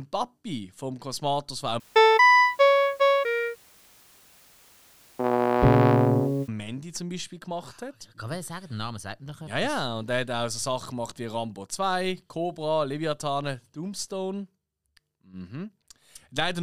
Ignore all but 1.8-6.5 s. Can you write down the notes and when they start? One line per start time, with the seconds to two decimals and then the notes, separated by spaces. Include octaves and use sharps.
1.96 A4
2.19 B5
2.60 C#5
3.00 C#5
3.25 A#4
5.20 B2
5.62 A#2 C#3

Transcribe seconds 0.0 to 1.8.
Papi vom Cosmatos, der auch